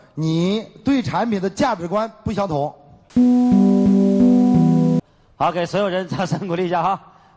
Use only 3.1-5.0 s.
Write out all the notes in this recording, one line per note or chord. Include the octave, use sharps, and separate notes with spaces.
B3
G3
G3
B3
E3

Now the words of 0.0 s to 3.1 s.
你对产品的价值观不相同。